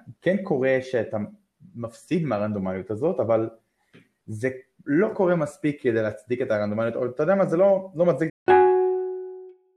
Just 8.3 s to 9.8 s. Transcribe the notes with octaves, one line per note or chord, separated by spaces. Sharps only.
F#4 G#5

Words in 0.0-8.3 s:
כן קורה שאתה מפסיד מהרנדומליות הזאת, אבל זה לא קורה מספיק כדי להצדיק את הרנדומליות, או אתה יודע מה, זה לא, לא מצדיק